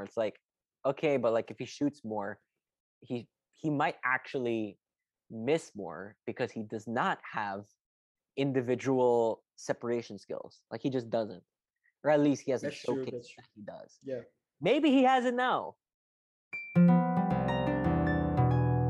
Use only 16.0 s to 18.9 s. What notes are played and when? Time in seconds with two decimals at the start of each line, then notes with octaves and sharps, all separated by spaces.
16.53 D7
16.75 F3
16.88 B3
17.16 G3
17.30 C2
17.48 A#5
17.67 D4
17.84 E2
18.07 A6
18.37 B2
18.51 G#5